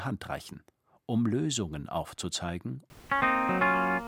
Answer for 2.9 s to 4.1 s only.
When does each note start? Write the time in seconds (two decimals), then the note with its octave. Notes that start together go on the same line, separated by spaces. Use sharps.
3.12 C#4
3.22 A#3 C4 D#4
3.49 F#3
3.61 C#4 F4
3.74 A#3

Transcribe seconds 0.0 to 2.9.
Hand reichen, um Lösungen aufzuzeigen